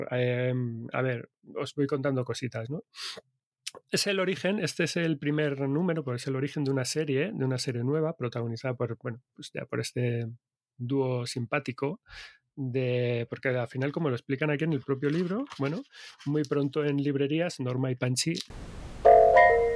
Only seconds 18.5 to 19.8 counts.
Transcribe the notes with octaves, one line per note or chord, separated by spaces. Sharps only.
A4 B4 C#5 E5 F5
C5 D#5 F5 B5 A#6 C7
A#4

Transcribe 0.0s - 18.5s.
a ver, os voy contando cositas, ¿no? Es el origen, este es el primer número, pues es el origen de una serie, de una serie nueva, protagonizada por, bueno, pues ya por este dúo simpático de, porque al final, como lo explican aquí en el propio libro, bueno, muy pronto en librerías, Norma y Panchi